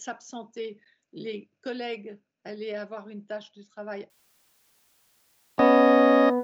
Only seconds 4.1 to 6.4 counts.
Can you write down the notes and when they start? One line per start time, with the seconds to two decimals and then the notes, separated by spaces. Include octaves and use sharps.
5.59 B3 C#4 D#5